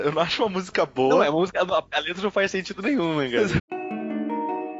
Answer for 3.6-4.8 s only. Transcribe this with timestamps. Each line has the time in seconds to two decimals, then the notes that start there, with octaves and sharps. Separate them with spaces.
3.72 D#4 F#4
3.91 A3
4.10 D4
4.29 A#4
4.49 F#4